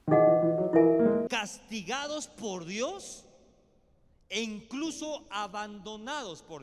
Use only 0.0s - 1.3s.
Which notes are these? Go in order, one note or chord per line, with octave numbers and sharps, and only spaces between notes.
D#3
E3 D#4 G#4 D#5 F#5
E3
E3
F#3
E3 E4 A#4 E5 G#5
A#3
G#3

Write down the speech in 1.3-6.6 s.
castigados por Dios e incluso abandonados por